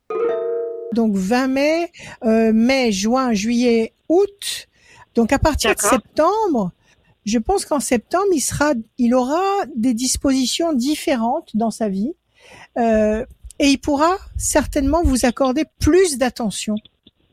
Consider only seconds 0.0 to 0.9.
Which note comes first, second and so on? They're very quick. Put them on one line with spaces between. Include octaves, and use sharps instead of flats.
A4 F#4 A#4 E4 E5